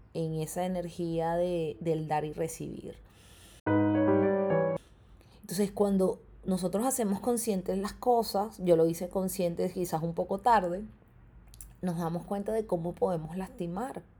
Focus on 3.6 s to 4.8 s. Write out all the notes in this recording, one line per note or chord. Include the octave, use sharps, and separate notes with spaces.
G#2 B4
C#5
G3
D5
E3 C#5